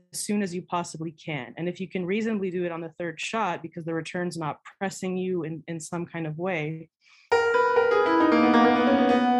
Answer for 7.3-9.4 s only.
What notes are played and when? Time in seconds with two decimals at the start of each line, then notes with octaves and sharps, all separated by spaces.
7.32 A#4
7.54 B4
7.76 A#4
7.91 G#4
8.06 E4
8.20 D#4
8.32 A#3
8.42 B3
8.54 A#3
8.65 A#3
8.76 B3
8.87 C#4
8.98 B3
9.09 B3